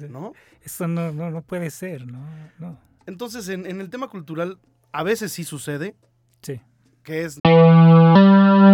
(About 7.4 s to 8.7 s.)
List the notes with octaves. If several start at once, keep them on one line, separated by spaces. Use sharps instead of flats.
E3
G3